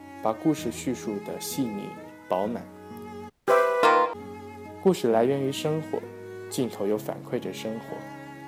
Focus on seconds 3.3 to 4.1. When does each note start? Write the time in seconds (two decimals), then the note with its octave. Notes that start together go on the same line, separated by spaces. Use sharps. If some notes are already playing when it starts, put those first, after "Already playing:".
3.48 G4 B4 C5 E5
3.83 D#3 A#3 F4 A#4 B5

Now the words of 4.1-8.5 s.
故事来源于生活，镜头又反馈着生活。